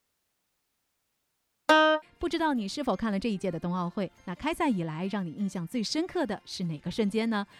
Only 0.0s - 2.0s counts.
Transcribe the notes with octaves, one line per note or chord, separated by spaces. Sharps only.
D#4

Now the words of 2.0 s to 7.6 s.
不知道你是否看了这一届的冬奥会？那开赛以来来让你印象最深刻的是哪个瞬间呢？